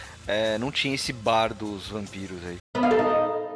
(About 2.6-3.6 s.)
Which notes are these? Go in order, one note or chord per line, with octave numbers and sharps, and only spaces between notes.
B3
F5
A4
D#4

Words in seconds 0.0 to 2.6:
é, não tinha esse bar dos vampiros aí.